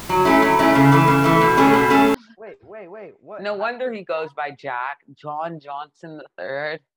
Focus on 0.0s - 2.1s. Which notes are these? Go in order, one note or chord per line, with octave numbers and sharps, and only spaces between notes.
F#3
A3 C#4 E4
F#3
A3 C#4 E4
C#3
E3 A3
C#3
E3 A3
B2
A3 C#4 G#4
B2
A3 C#4 G#4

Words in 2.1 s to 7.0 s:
Wait, wait, wait. What? no wonder he goes by Jack John Johnson the third.